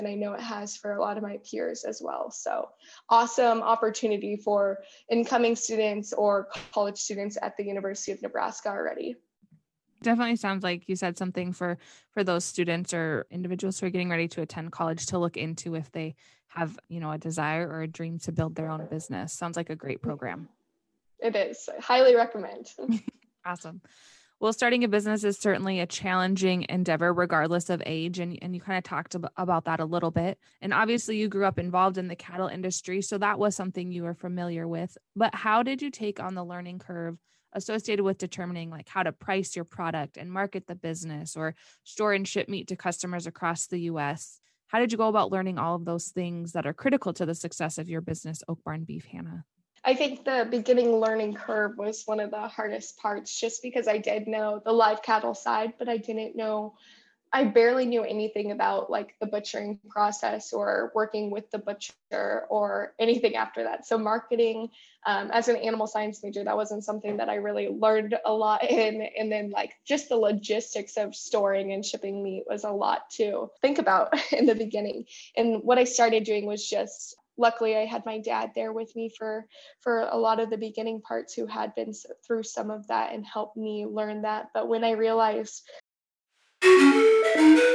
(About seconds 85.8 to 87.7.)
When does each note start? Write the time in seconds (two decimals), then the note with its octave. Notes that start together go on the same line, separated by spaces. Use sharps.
86.63 F#4
86.79 C#4
86.93 A4
87.24 E5
87.37 D#4
87.56 B4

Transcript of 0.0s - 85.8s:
And I know it has for a lot of my peers as well. So awesome opportunity for incoming students or college students at the University of Nebraska already definitely sounds like you said something for for those students or individuals who are getting ready to attend college to look into if they have you know a desire or a dream to build their own business sounds like a great program it is. I highly recommend. awesome. Well, starting a business is certainly a challenging endeavor, regardless of age. And, and you kind of talked ab- about that a little bit. And obviously, you grew up involved in the cattle industry. So that was something you were familiar with. But how did you take on the learning curve associated with determining like how to price your product and market the business or store and ship meat to customers across the US? How did you go about learning all of those things that are critical to the success of your business, Oak Barn Beef, Hannah? I think the beginning learning curve was one of the hardest parts just because I did know the live cattle side, but I didn't know, I barely knew anything about like the butchering process or working with the butcher or anything after that. So, marketing um, as an animal science major, that wasn't something that I really learned a lot in. And then, like, just the logistics of storing and shipping meat was a lot to think about in the beginning. And what I started doing was just luckily I had my dad there with me for for a lot of the beginning parts who had been through some of that and helped me learn that. But when I realized